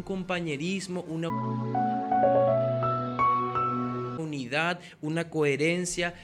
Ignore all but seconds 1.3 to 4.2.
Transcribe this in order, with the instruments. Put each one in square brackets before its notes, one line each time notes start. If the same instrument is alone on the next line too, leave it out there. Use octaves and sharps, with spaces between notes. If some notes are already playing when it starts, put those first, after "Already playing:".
Already playing: [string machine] B2 A3 C#4 [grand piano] B5
[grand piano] F#5
F#5
C#5
C#5
[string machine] B2 B3 F#4 [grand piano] E5
[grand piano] E6
C#6
E6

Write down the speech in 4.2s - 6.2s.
unidad, una coherencia,